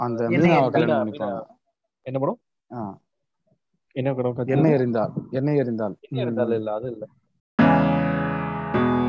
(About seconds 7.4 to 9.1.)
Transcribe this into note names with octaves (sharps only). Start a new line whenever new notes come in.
E2 C#3 E3 G#3 C#4
E2 B2 G#3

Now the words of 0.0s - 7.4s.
அந்த என்ன என்ன படம். என்ன படம்? எண்ணெய் எறிந்தால் எண்ணெய் எறிந்தால் என்ன இருந்தாலும் இல்ல அது இல்ல.